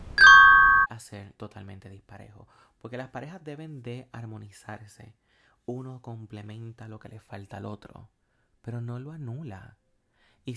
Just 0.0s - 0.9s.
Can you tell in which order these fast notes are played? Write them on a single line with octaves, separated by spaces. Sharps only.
G#6 G6 D#6 C#6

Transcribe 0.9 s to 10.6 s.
a ser totalmente disparejo. Porque las parejas deben de armonizarse. Uno complementa lo que le falta al otro, pero no lo anula. Y